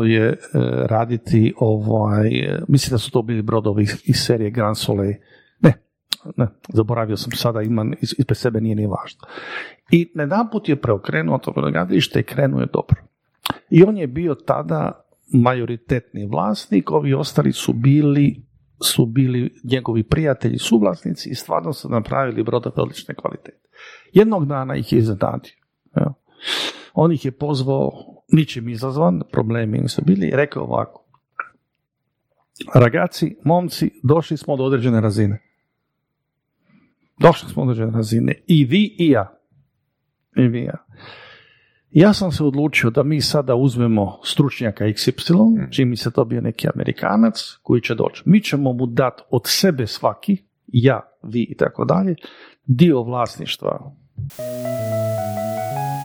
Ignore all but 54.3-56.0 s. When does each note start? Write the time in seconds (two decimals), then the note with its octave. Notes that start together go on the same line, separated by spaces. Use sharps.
54.39 B2 D#5
54.65 E5
54.79 A2
54.92 E5
55.18 G#2 F#5
55.37 E5
55.44 A2
55.57 F#5
55.71 C#3
55.76 G#5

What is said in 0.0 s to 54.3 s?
je e, raditi ovaj, mislim da su to bili brodovi iz, serije Grand Soleil. Ne, ne, zaboravio sam sada, imam, ispred sebe nije ni važno. I put je preokrenuo to brodogradilište i krenuo je dobro. I on je bio tada majoritetni vlasnik, ovi ostali su bili su bili njegovi prijatelji, suvlasnici i stvarno su napravili brodove odlične kvalitete. Jednog dana ih je iznenadio. On ih je pozvao, ničim izazvan, problemi nisu bili, i rekao ovako. Ragaci, momci, došli smo do određene razine. Došli smo do određene razine. I vi i ja. I vi i ja. Ja sam se odlučio da mi sada uzmemo stručnjaka XY, mm. čim mi se to bio neki Amerikanac koji će doći. Mi ćemo mu dati od sebe svaki, ja, vi i tako dalje, dio vlasništva